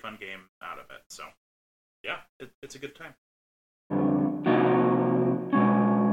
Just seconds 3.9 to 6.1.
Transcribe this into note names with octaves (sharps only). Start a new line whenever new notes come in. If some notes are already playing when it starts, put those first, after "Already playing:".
Already playing: F2 D3 G3 B3
C3 F3 A#3 D#4 F#4
B2 G#3 C#4